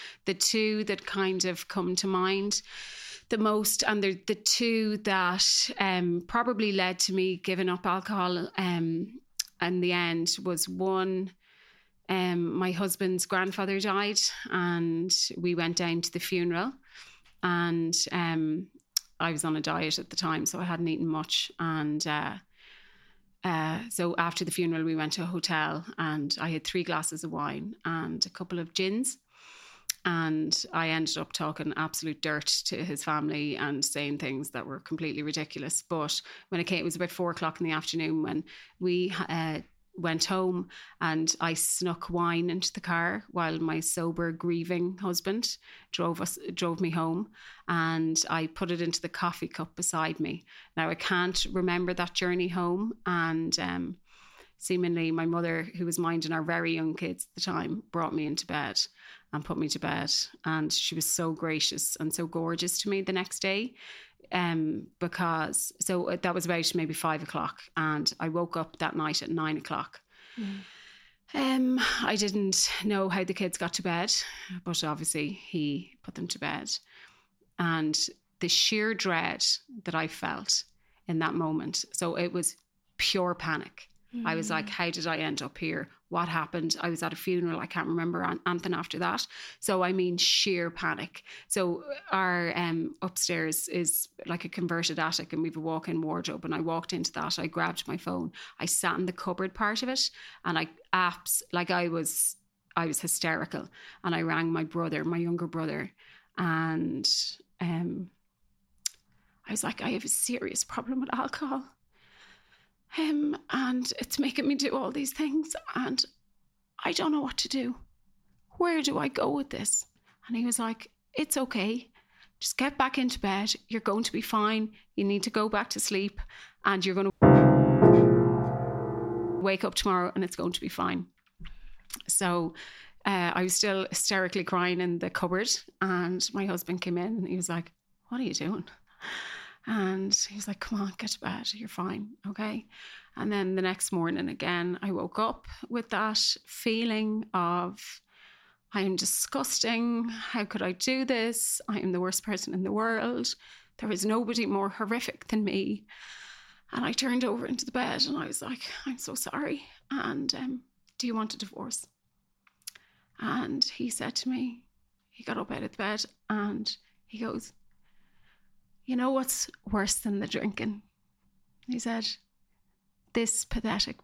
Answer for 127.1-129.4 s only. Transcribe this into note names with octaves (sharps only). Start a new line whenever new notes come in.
C#2 C3 D#3 G3
C2 A#2 F3 G#3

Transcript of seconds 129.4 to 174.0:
wake up tomorrow and it's going to be fine. So uh, I was still hysterically crying in the cupboard and my husband came in and he was like, What are you doing? And he was like, Come on, get to bed. You're fine. Okay. And then the next morning, again, I woke up with that feeling of, I am disgusting. How could I do this? I am the worst person in the world. There is nobody more horrific than me. And I turned over into the bed and I was like, I'm so sorry. And um, do you want a divorce? And he said to me, he got up out of the bed and he goes, You know what's worse than the drinking? He said, this pathetic